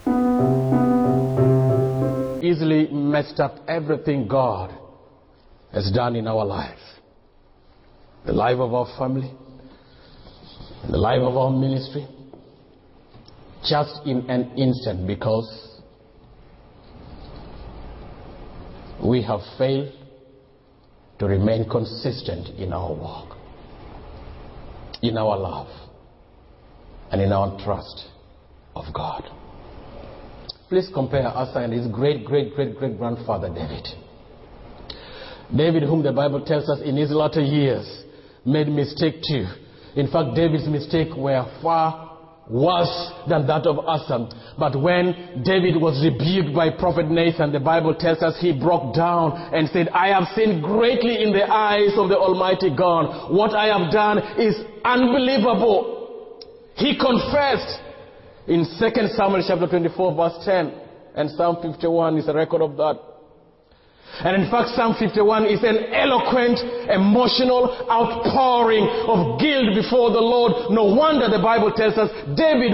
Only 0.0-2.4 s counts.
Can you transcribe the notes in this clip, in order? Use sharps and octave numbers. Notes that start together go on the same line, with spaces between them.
B3
C3
B3
C3
C3
C3
C4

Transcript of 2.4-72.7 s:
easily mess up everything God has done in our life. The life of our family, the life of our ministry, just in an instant because we have failed to remain consistent in our walk in our love and in our trust of God. Please compare Asa and his great, great, great, great grandfather David. David, whom the Bible tells us in his latter years made mistake too. In fact, David's mistake were far worse than that of Asa. But when David was rebuked by prophet Nathan, the Bible tells us he broke down and said, I have sinned greatly in the eyes of the Almighty God. What I have done is unbelievable. He confessed in 2 Samuel chapter 24 verse 10 and Psalm 51 is a record of that. And in fact, Psalm 51 is an eloquent, emotional outpouring of guilt before the Lord. No wonder the Bible tells us David